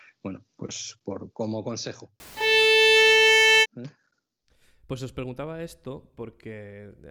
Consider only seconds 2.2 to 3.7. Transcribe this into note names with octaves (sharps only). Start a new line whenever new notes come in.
A4